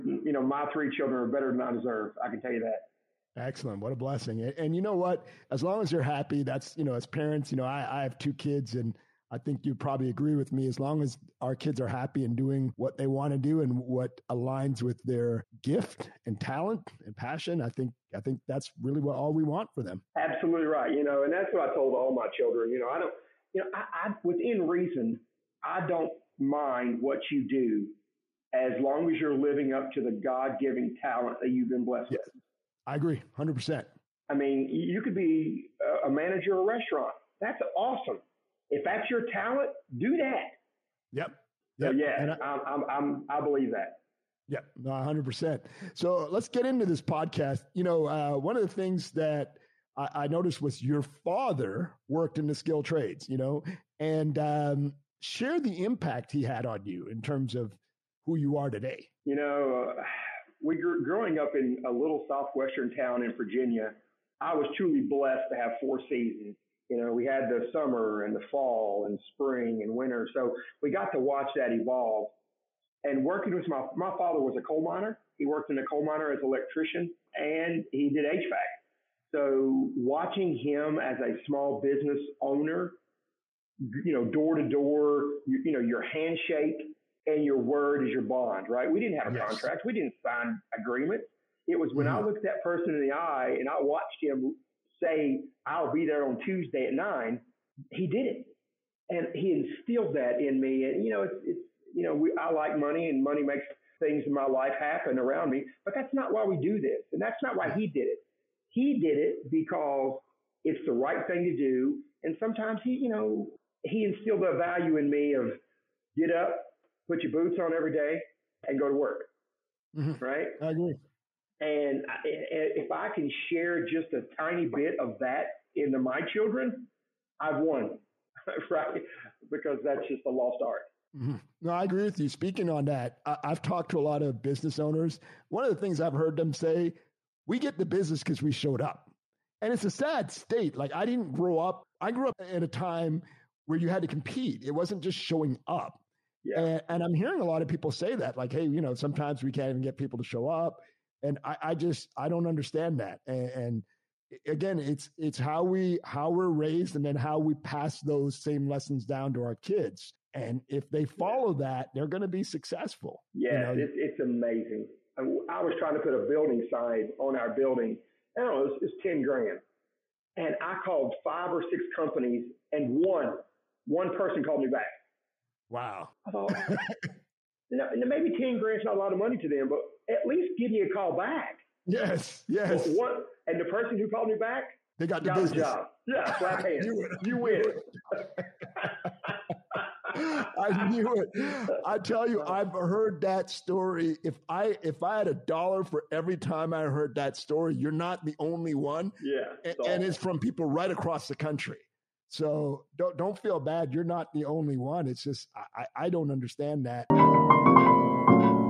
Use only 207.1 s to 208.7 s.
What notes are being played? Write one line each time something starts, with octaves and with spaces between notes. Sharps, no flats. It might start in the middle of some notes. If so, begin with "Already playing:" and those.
Already playing: D#3 G3 A#3 C#4 A#5
B5
B5
C6
C3 F3 A#3 C#6
C6
B5
A#2 F#3 A3 C#4 C6
B5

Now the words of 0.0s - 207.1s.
You know, my three children are better than I deserve. I can tell you that. Excellent. What a blessing. And you know what? As long as you're happy, that's, you know, as parents, you know, I, I have two kids and I think you probably agree with me. As long as our kids are happy and doing what they want to do and what aligns with their gift and talent and passion, I think I think that's really what all we want for them. Absolutely right. You know, and that's what I told all my children. You know, I don't. You know, I, I within reason, I don't mind what you do, as long as you're living up to the God given talent that you've been blessed yes. with. I agree, hundred percent. I mean, you could be a manager of a restaurant. That's awesome. If that's your talent, do that. Yep. yep. So yeah, I, I'm, I'm, I'm, I believe that. Yep, no, 100%. So let's get into this podcast. You know, uh, one of the things that I, I, noticed was your father worked in the skill trades, you know, and um, share the impact he had on you in terms of who you are today. You know, uh, we grew, growing up in a little southwestern town in Virginia, I was truly blessed to have four seasons. You know, we had the summer and the fall and spring and winter. So we got to watch that evolve. And working with my, my father was a coal miner. He worked in a coal miner as an electrician and he did HVAC. So watching him as a small business owner, you know, door to door, you know, your handshake, and your word is your bond, right? We didn't have a yes. contract. We didn't sign agreements. It was when mm-hmm. I looked that person in the eye and I watched him say, I'll be there on Tuesday at nine, he did it. and he instilled that in me. And you know, it's, it's you know, we, I like money, and money makes things in my life happen around me. But that's not why we do this, and that's not why he did it. He did it because it's the right thing to do. And sometimes he, you know, he instilled a value in me of get up, put your boots on every day, and go to work. Mm-hmm. Right? I agree. And if I can share just a tiny bit of that into my children, I've won, right? Because that's just a lost art. Mm-hmm. No, I agree with you. Speaking on that, I, have talked to a lot of business owners. One of the things I've heard them say, we get the business because we showed up. And it's a sad state. Like I didn't grow up, I grew up at a time where you had to compete. It wasn't just showing up. Yeah. And, and, I'm hearing a lot of people say that, like, hey, you know, sometimes we can't even get people to show up. And I, I just I don't understand that. And, and again, it's it's how we how we're raised and then how we pass those same lessons down to our kids. And if they follow yeah. that, they're going to be successful. Yeah, you know? it's, it's amazing. I was trying to put a building sign on our building. I don't know, it's, it's 10 grand. And I called five or six companies and one, one person called me back. Wow. Uh, you know, maybe 10 grand's not a lot of money to them, but at least give me a call back. Yes, yes. one, and the person who called me back, they got the got business. job. Yeah, clap hands. you, you win. I knew it. I tell you, uh, I've heard that story. If I if I had a dollar for every time I heard that story, you're not the only one. Yeah, and, and it's from people right across the country. So don't don't feel bad. You're not the only one. It's just I, I don't understand that.